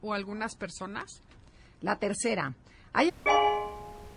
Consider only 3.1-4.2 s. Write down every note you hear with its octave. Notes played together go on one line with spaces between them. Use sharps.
G#4 D#5 F5 G#5 C6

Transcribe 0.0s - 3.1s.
o algunas personas? La tercera, ¿hay